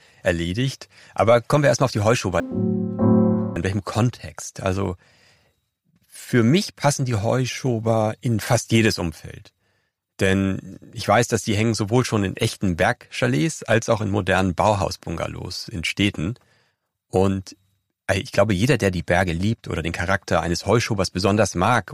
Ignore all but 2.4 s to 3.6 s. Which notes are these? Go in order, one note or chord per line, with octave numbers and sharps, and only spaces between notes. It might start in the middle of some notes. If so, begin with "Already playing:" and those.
Already playing: C4
A2 F#3
A2 F#3 C4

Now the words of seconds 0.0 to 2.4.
erledigt. Aber kommen wir erstmal auf die Heuschober.